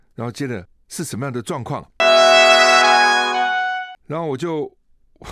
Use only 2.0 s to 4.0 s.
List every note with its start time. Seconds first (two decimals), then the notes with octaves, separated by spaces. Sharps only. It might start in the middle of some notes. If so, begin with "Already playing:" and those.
Already playing: G#3 B3 F#4 E5
2.83 G#5
3.33 F#5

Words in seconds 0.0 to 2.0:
然后接着是什么样的状况？